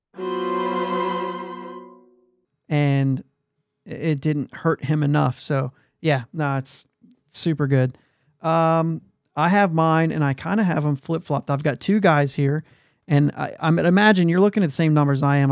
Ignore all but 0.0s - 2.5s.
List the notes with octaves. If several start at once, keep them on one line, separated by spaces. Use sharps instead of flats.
F#3 B3 F4 C5 B5 C6